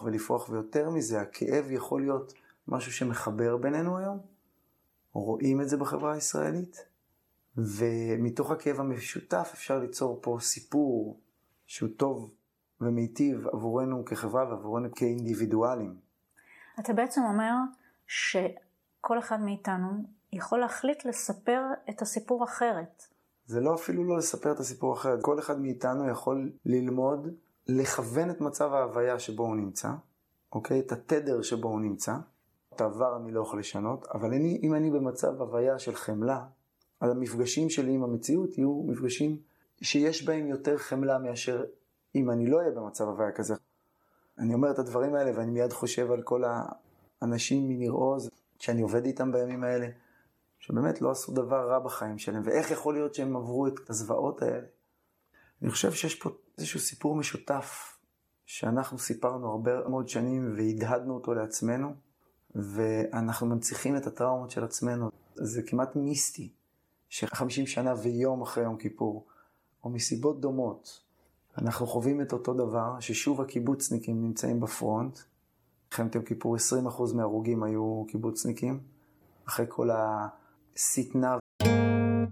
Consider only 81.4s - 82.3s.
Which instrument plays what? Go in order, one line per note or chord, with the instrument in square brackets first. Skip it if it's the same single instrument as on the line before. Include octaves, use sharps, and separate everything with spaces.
[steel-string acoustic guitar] G#2 A#3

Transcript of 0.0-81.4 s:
ולפרוח, ויותר מזה, הכאב יכול להיות משהו שמחבר בינינו היום, רואים את זה בחברה הישראלית, ומתוך הכאב המשותף אפשר ליצור פה סיפור שהוא טוב ומיטיב עבורנו כחברה ועבורנו כאינדיבידואלים. אתה בעצם אומר שכל אחד מאיתנו יכול להחליט לספר את הסיפור אחרת. זה לא אפילו לא לספר את הסיפור אחרת, כל אחד מאיתנו יכול ללמוד, לכוון את מצב ההוויה שבו הוא נמצא, אוקיי? את התדר שבו הוא נמצא. את העבר אני לא יכול לשנות, אבל אני, אם אני במצב הוויה של חמלה, אז המפגשים שלי עם המציאות יהיו מפגשים שיש בהם יותר חמלה מאשר אם אני לא אהיה במצב הוויה כזה. אני אומר את הדברים האלה ואני מיד חושב על כל האנשים מניר עוז, שאני עובד איתם בימים האלה, שבאמת לא עשו דבר רע בחיים שלהם, ואיך יכול להיות שהם עברו את הזוועות האלה. אני חושב שיש פה איזשהו סיפור משותף, שאנחנו סיפרנו הרבה מאוד שנים והדהדנו אותו לעצמנו, ואנחנו מנציחים את הטראומות של עצמנו. זה כמעט מיסטי, ש-50 שנה ויום אחרי יום כיפור, או מסיבות דומות, אנחנו חווים את אותו דבר, ששוב הקיבוצניקים נמצאים בפרונט. מלחמת יום כיפור 20% מההרוגים היו קיבוצניקים. אחרי כל השטנה